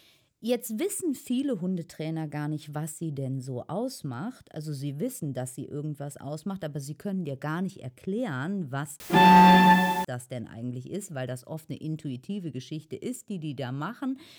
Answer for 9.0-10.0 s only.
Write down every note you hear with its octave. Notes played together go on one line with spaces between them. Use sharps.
F#3 A5